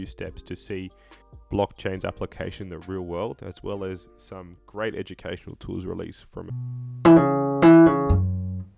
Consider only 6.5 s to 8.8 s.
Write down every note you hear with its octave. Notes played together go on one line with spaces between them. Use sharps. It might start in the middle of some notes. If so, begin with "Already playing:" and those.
Already playing: B2
E3
C#3
E3
C#3
F#2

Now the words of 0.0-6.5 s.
steps to see blockchain's application in the real world, as well as some great educational tools released from